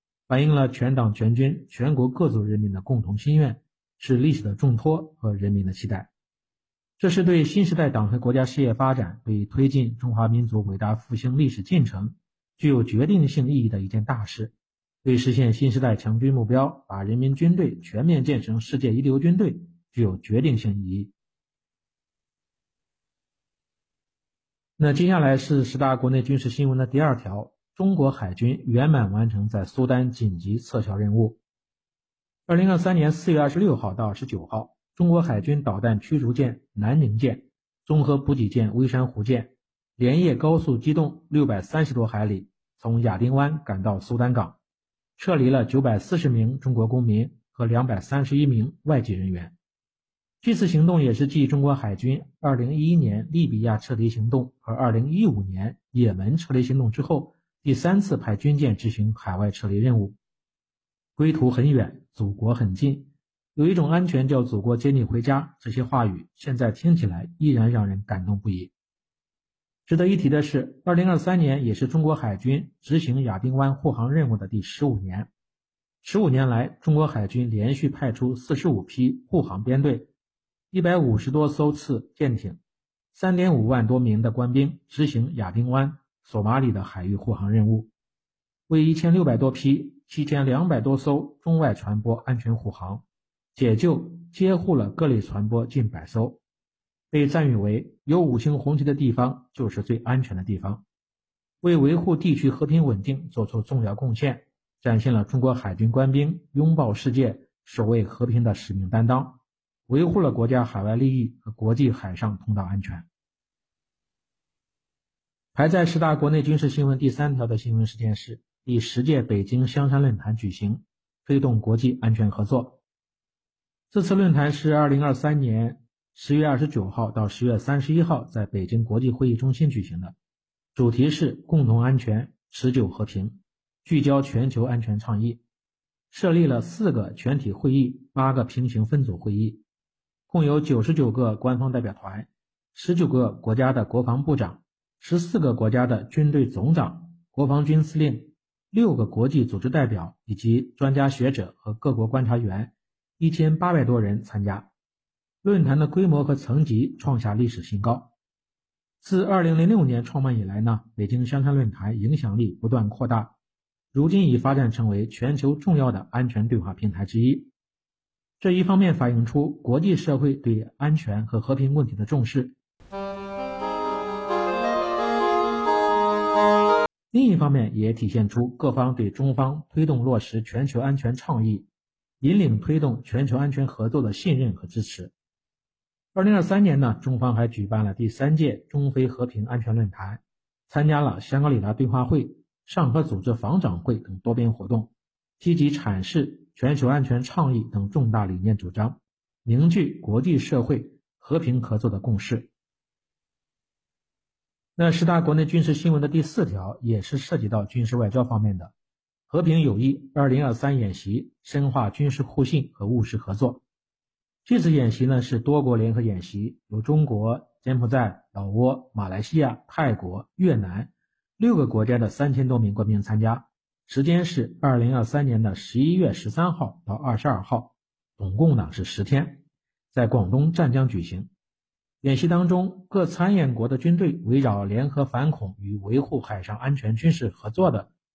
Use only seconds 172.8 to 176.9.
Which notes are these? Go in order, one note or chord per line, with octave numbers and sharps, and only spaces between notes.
G3
G3
C4
D#4 G#4
G3
G3
F4 G#4
C5
A#3
D#5
F4
D5
A#3 G#4
F4
A#3
D#4 G#4
G#3
D#4
G#3 G#4
D#4
A#4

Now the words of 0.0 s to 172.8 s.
反映了全党全军全国各族人民的共同心愿，是历史的重托和人民的期待。这是对新时代党和国家事业发展、对推进中华民族伟大复兴历史进程具有决定性意义的一件大事，对实现新时代强军目标、把人民军队全面建成世界一流军队具有决定性意义。那接下来是十大国内军事新闻的第二条。中国海军圆满完成在苏丹紧急撤侨任务。二零二三年四月二十六号到二十九号，中国海军导弹驱逐舰南宁舰、综合补给舰微山湖舰连夜高速机动六百三十多海里，从亚丁湾赶到苏丹港，撤离了九百四十名中国公民和两百三十一名外籍人员。这次行动也是继中国海军二零一一年利比亚撤离行动和二零一五年也门撤离行动之后。第三次派军舰执行海外撤离任务，归途很远，祖国很近，有一种安全叫祖国接你回家。这些话语现在听起来依然让人感动不已。值得一提的是，二零二三年也是中国海军执行亚丁湾护航任务的第十五年。十五年来，中国海军连续派出四十五批护航编队，一百五十多艘次舰艇，三点五万多名的官兵执行亚丁湾。索马里的海域护航任务，为一千六百多批、七千两百多艘中外船舶安全护航，解救接护了各类船舶近百艘，被赞誉为有五星红旗的地方就是最安全的地方，为维护地区和平稳定做出重要贡献，展现了中国海军官兵拥抱世界、守卫和平的使命担当，维护了国家海外利益和国际海上通道安全。排在十大国内军事新闻第三条的新闻事件是：第十届北京香山论坛举行，推动国际安全合作。这次论坛是二零二三年十月二十九号到十月三十一号在北京国际会议中心举行的，主题是共同安全、持久和平，聚焦全球安全倡议。设立了四个全体会议、八个平行分组会议，共有九十九个官方代表团，十九个国家的国防部长。十四个国家的军队总长、国防军司令，六个国际组织代表以及专家学者和各国观察员，一千八百多人参加。论坛的规模和层级创下历史新高。自二零零六年创办以来呢，北京香山论坛影响力不断扩大，如今已发展成为全球重要的安全对话平台之一。这一方面反映出国际社会对安全和和平问题的重视。